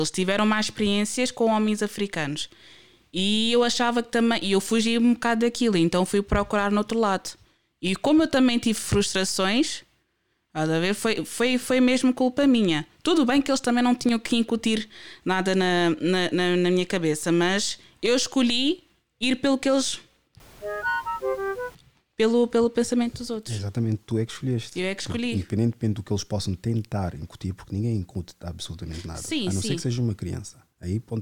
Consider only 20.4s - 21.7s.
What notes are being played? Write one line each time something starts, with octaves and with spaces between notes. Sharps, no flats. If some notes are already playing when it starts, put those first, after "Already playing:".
G#4 D#5
A#5 C6 F#6
A#5 E6
G4 C5
G4
B4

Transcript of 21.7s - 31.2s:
pelo, pelo pensamento dos outros. Exatamente, tu é que escolheste. Eu é que escolhi. Independentemente do que eles possam tentar incutir, porque ninguém incute absolutamente nada. Sim, a não sim. ser que seja uma criança. Aí